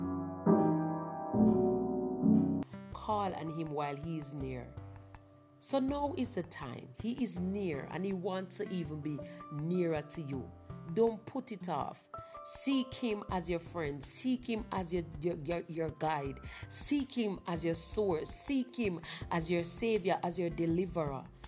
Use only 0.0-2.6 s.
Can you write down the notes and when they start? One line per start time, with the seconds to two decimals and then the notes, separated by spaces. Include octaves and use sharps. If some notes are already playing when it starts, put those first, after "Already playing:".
Already playing: F#2 E3
0.46 E3 G3 D#4 G4
1.33 C2 B2 F#3 A3
2.22 F#2 D#3 A3